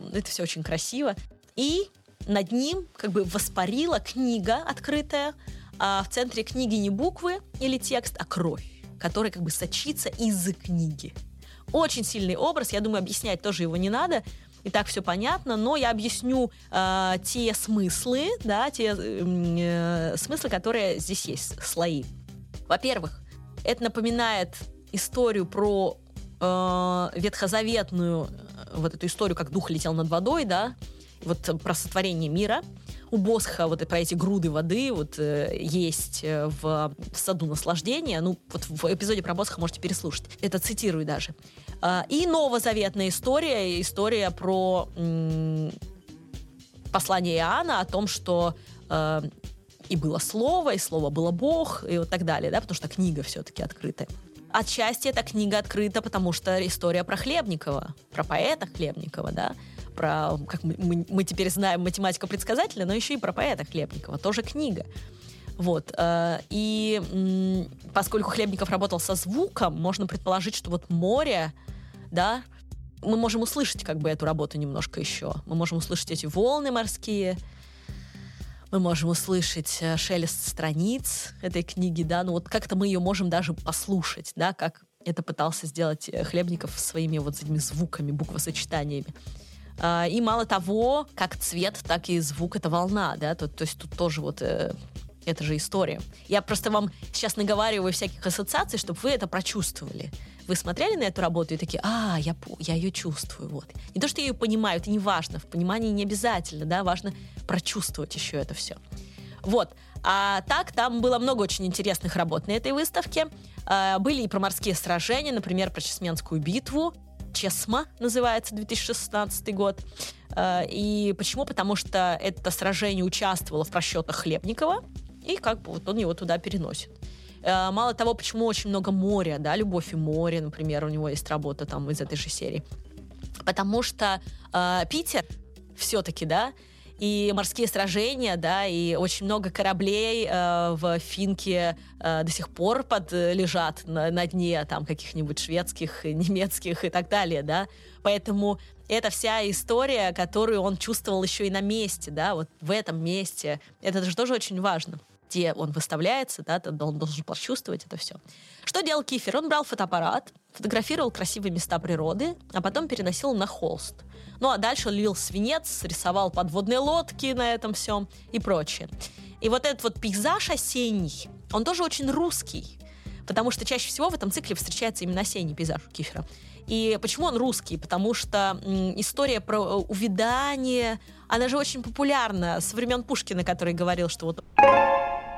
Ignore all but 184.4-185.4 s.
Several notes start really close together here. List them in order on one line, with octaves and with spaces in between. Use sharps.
G#5 C#5 C6 F5 A5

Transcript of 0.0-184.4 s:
Это все очень красиво. И над ним как бы воспарила книга открытая, а в центре книги не буквы или текст, а кровь, которая как бы сочится из книги. Очень сильный образ, я думаю, объяснять тоже его не надо. И так все понятно, но я объясню э, те смыслы, да, те э, смыслы, которые здесь есть, слои. Во-первых, это напоминает историю про э, ветхозаветную, э, вот эту историю, как дух летел над водой, да, вот про сотворение мира– у Босха вот про эти груды воды вот э, есть э, в, в саду наслаждения. Ну, вот в эпизоде про Босха можете переслушать. Это цитирую даже. Э, и новозаветная история, история про м- послание Иоанна о том, что э, и было слово, и слово было Бог, и вот так далее, да, потому что книга все-таки открытая. Отчасти эта книга открыта, потому что история про Хлебникова, про поэта Хлебникова, да, про, как мы, мы, теперь знаем, математика предсказателя, но еще и про поэта Хлебникова, тоже книга. Вот. Э, и поскольку Хлебников работал со звуком, можно предположить, что вот море, да, мы можем услышать как бы эту работу немножко еще. Мы можем услышать эти волны морские, мы можем услышать э, шелест страниц этой книги, да, ну вот как-то мы ее можем даже послушать, да, как это пытался сделать э, Хлебников своими вот этими звуками, буквосочетаниями. А, и мало того, как цвет, так и звук— это волна, да, то, то есть тут тоже вот э, это же история. Я просто вам сейчас наговариваю всяких ассоциаций, чтобы вы это прочувствовали. Вы смотрели на эту работу и такие, а, я, я ее чувствую, вот. Не то, что я ее понимаю, это не важно, в понимании не обязательно, да, важно прочувствовать еще это все. Вот. А так, там было много очень интересных работ на этой выставке. А, были и про морские сражения, например, про Чесменскую битву, Чесма называется, 2016 год. Э, и почему? Потому что это сражение участвовало в просчетах Хлебникова, и как бы вот он его туда переносит. Э, мало того, почему очень много моря, да, «Любовь и море», например, у него есть работа там из этой же серии. Потому что э, Питер все-таки, да, и морские сражения, да, и очень много кораблей э, в Финке э, до сих пор под, э, лежат на, на дне там каких-нибудь шведских, немецких и так далее, да. Поэтому это вся история, которую он чувствовал еще и на месте, да, вот в этом месте. Это же тоже очень важно где он выставляется, да, он должен почувствовать это все. Что делал Кифер? Он брал фотоаппарат, фотографировал красивые места природы, а потом переносил на холст. Ну а дальше лил свинец, рисовал подводные лодки на этом всем и прочее. И вот этот вот пейзаж осенний, он тоже очень русский, потому что чаще всего в этом цикле встречается именно осенний пейзаж у Кифера. И почему он русский? Потому что история про э, увядание, она же очень популярна со времен Пушкина, который говорил, что вот